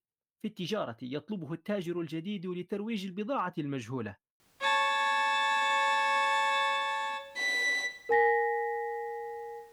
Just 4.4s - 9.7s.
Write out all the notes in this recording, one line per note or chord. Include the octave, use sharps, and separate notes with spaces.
C#5 A5
B6
A#4 G#5 A#6 B6